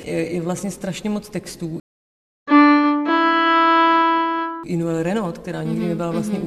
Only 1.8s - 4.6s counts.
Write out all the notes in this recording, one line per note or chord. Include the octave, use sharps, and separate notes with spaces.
D4
E4